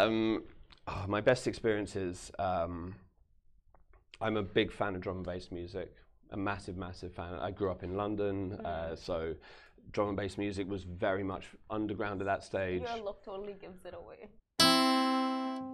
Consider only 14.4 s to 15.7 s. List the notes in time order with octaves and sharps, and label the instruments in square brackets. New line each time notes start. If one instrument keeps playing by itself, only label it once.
[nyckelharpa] C4 [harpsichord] E4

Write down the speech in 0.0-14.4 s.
Um, oh, my best experiences. Um, I'm a big fan of drum and bass music. A massive, massive fan. I grew up in London, uh, so drum and bass music was very much underground at that stage. Your look totally gives it away.